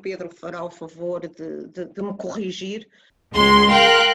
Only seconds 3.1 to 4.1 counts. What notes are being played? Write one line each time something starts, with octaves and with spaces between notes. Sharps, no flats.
C#2 G#3 C6
A#4 F5 G5 F#6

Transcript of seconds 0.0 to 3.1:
Pedro fará o favor de, de, de me corrigir.